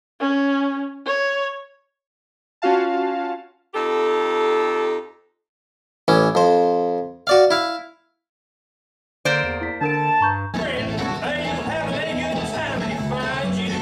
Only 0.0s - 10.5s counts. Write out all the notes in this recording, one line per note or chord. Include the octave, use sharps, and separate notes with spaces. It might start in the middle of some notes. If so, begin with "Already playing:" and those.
C#4
C#5
C#4 F4 F#4 F5 A5
F2 D#4 G4 A4
A1 E3 C#4
F2 C5
F#4 D5 F5
E4 F5
D3 A#3 C5 D5
E2
E4 B6
D3 D4 A#4 A5 D7
G2 A#5 C#6 G6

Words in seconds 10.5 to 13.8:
grin, are you having a good time? And he finds you